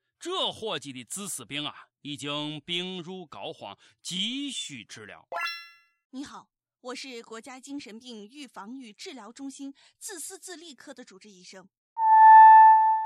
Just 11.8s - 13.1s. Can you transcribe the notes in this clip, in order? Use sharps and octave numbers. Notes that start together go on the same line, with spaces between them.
A5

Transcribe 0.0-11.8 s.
这伙计的自私病啊！已经病入膏肓，急需治疗。你好，我是国家精神病预防与治疗中心自私自利科的主治医生。